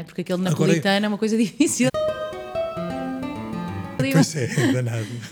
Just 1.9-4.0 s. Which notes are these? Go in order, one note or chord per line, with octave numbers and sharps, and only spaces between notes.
D#5
C5
F#4
E5
F3
C4
D4
A2
F3
G2
C#4